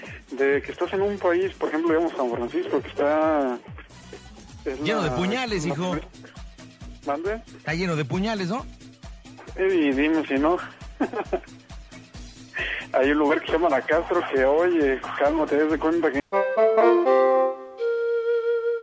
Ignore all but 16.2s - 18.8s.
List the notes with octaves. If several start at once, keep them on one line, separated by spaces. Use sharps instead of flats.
G3 C5
A3 A4
A3
A#3 F4
C4 G4
A#4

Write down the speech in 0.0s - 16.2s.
de que estás en un país, por ejemplo, digamos San Francisco, que está... es Lleno de puñales, la- hijo. ¿Mande? Está lleno de puñales, ¿no? Y dime si no. Hay un lugar que se llama La Castro que, oye, cálmate, des de cuenta que